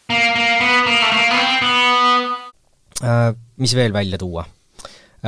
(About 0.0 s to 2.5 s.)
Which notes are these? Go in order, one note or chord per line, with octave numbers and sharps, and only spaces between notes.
A#3
A#3
B3
A#3
A3
A#3
B3
C4
B3